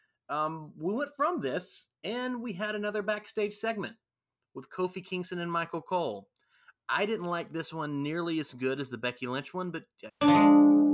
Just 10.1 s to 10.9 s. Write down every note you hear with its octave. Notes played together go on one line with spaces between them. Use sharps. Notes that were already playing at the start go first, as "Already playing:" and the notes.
D4
F3
G#3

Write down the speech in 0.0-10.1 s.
Um, we went from this, and we had another backstage segment with Kofi Kingston and Michael Cole. I didn't like this one nearly as good as the Becky Lynch one, but uh,